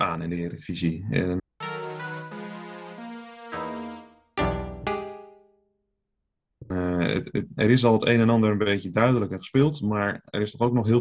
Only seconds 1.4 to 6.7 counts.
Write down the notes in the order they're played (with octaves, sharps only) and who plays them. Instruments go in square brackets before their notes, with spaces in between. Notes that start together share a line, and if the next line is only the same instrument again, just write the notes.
[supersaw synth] D#3 F#3 [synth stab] A4 A#4
[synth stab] B4
[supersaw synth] F3 G#3
A#3
[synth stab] E2 D#4 E4
[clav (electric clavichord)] B1 E2 D4 G4
G#3 G4 G#4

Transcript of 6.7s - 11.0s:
uh, het, het, er is al het een en ander een beetje duidelijk en gespeeld, maar er is toch ook nog heel